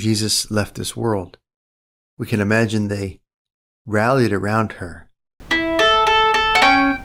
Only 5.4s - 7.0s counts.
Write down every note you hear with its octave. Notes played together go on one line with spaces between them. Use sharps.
E4
A4
A4
A4
F#5
C#4 G5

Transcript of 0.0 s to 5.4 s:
Jesus left this world. We can imagine they rallied around her